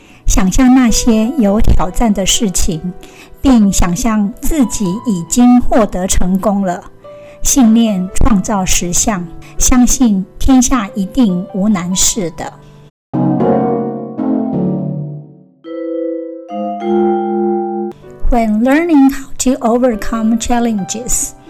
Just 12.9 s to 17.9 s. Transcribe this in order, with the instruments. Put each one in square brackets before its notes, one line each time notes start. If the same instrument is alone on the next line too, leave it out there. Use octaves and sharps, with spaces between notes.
[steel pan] C#3 F#3 B3 D#4
A3 A#3 C#4 F#4 C5
A3 C4 D#4
D3 F#3 E4
[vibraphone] E4 B4 C5
G#3 D#4 C5 F5
G#3 F4 A#4 G5